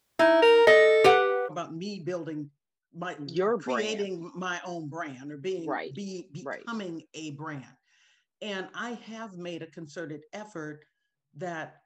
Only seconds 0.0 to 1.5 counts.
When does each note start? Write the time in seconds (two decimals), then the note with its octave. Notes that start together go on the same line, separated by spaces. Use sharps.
0.19 D#4 E4
0.42 A#4
0.67 A4 D#5
1.04 G4 B4 F#5